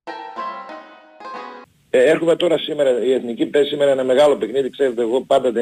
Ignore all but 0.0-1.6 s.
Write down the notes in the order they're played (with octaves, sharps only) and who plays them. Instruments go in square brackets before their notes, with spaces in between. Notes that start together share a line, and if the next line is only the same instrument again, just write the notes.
[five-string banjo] A4 A#4 G5 A5 A#5
G3 C4 F4 C#5 E5
D#4 F#5
G#4 C5
B3 C#4 F#4 G#4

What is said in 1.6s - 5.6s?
Ε, έρχομαι τώρα σήμερα, η Εθνική παίζει σήμερα ένα μεγάλο παιχνίδι, ξέρετε εγώ πάντα την